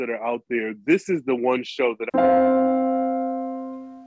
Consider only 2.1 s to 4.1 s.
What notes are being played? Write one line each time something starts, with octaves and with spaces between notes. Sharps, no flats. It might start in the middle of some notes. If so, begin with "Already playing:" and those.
C4 F5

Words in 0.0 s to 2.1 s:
that are out there, this is the one show that